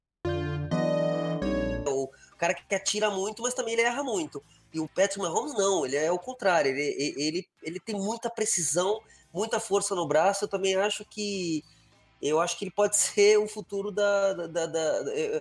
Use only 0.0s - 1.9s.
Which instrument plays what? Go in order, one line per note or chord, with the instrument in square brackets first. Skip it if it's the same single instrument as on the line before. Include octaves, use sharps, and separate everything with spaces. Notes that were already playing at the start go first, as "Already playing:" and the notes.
[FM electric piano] F2 D5 G6 [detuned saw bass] D3 [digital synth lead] F4
[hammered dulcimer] D3 [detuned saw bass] E3 [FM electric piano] F#3 B3 [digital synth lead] D#5
[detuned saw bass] A#1 [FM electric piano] G3 C4 D#4 [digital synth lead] C#5